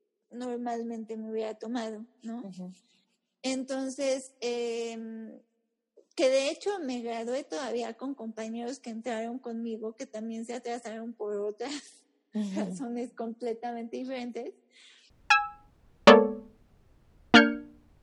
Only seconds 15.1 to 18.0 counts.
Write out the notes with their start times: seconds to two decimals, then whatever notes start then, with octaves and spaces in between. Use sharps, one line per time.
15.30 G#5 E6
16.07 G#3 A#3 B3 A4 C#5 D5
17.34 A#3 D4 F6 G6 G#6 C#7